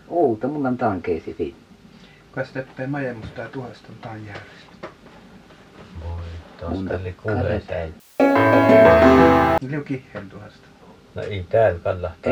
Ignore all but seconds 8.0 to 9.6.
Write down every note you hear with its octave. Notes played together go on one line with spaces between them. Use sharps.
C#4
A2
C#4
A3
E2
C3
E3